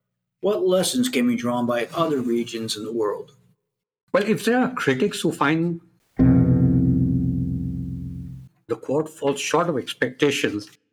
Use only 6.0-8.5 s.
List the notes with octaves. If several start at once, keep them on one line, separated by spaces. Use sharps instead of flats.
C2 F2 B2 C4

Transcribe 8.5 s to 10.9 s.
the Quad falls short of expectations